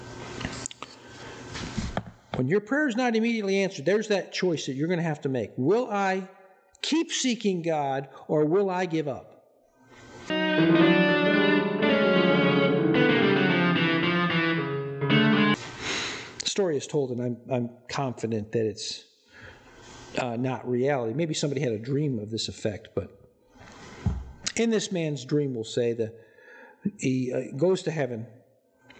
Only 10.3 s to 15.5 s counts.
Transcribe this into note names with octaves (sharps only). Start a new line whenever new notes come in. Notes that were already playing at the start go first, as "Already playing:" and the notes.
Already playing: F#3 D#4
E3
F3
D#4
F#3 D4
F#3
G#3
G3
A3 D4
G#3 C#4
F#3
F3
D3
C#3
D3
D3
E3
D#3
D3 B3
A#3
C3
C#3 G3
F#3
F3
E3
F3
E3
C#3
C#3
D3 A3
G3
G#3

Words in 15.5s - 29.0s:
The story is told, and I'm, I'm confident that it's uh, not reality. Maybe somebody had a dream of this effect, but in this man's dream, we'll say that he uh, goes to heaven